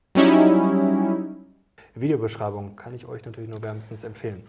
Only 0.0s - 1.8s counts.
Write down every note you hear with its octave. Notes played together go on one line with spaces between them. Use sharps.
F#3 G3 C#4 D#4 E4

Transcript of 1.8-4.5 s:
Videobeschreibung. Kann ich euch natürlich nur wärmstens empfehlen.